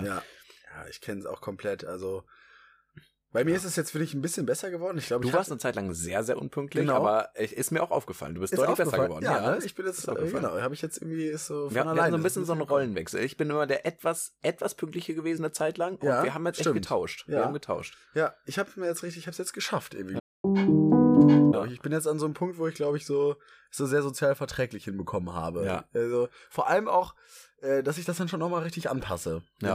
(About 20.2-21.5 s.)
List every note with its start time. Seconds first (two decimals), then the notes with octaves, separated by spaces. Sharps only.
20.44 G3
20.68 D#3
20.92 B3
21.17 D3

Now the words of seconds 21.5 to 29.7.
glaube ich. Ich bin jetzt an so einem Punkt, wo ich glaube ich so so sehr sozial verträglich hinbekommen habe. Ja. Also vor allem auch, äh, dass ich das dann schon nochmal richtig anpasse, je Ja.